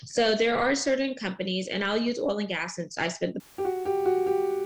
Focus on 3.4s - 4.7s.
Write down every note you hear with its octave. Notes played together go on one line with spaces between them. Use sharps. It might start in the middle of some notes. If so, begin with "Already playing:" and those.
G4
F#4
G4
F#4
G4